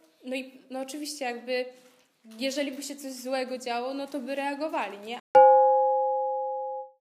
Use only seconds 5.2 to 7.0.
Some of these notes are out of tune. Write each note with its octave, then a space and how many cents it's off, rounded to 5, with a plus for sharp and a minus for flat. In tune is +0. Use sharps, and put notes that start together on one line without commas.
C5 +0 G#5 +0